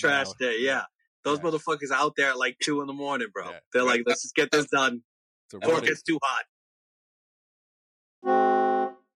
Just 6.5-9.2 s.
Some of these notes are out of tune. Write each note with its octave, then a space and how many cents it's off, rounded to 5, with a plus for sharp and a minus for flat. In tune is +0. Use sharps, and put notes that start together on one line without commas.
G#3 +40 C4 +0 F#4 +0